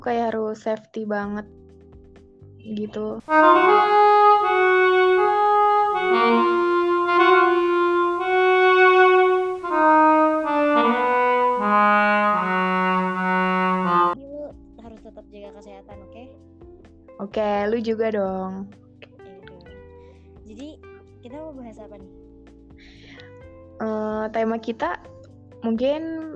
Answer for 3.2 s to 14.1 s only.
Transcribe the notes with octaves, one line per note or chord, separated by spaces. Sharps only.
D#4
F4
F#4
G#4
F#4
G#4
F#4
A#3
F4
F4
F#4
F4
F#4
F4
D#4
D4
A#3
B3
G#3
F#3
F#3
F3